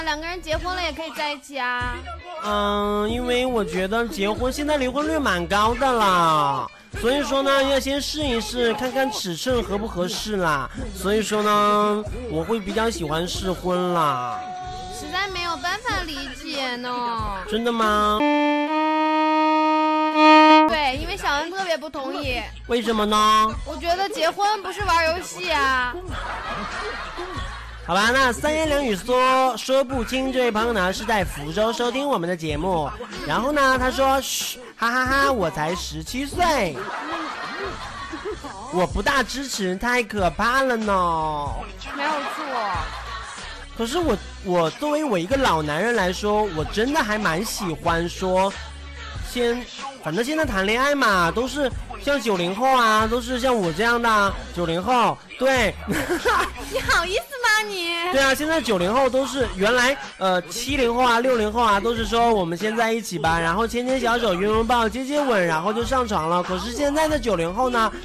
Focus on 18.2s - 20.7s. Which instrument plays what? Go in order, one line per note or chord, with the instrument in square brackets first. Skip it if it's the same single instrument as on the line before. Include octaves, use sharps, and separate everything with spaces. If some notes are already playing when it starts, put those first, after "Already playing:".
Already playing: [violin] D4
D#4
D#4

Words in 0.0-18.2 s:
两个人结婚了也可以在一起啊。嗯，因为我觉得结婚现在离婚率蛮高的啦，所以说呢要先试一试，看看尺寸合不合适啦。所以说呢，我会比较喜欢试婚啦。没办法理解呢。真的吗？